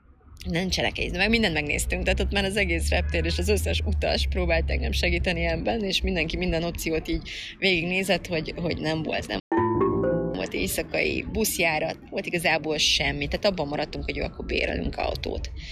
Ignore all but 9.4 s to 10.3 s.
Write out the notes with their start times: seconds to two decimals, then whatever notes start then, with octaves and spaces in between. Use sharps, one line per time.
9.52 E4
9.57 A2 F4
9.75 A#1
9.81 G4
9.92 A#1
10.03 C5
10.09 E3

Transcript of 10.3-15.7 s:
volt éjszakai buszjárat, volt igazából semmi, tehát abban maradtunk, hogy jó, akkor bérelünk autót,